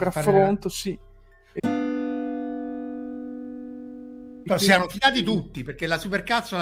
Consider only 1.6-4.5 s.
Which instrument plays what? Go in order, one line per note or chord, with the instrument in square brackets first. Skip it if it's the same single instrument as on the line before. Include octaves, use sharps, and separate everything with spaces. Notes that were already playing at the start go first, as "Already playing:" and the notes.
[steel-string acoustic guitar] B3 D4 F5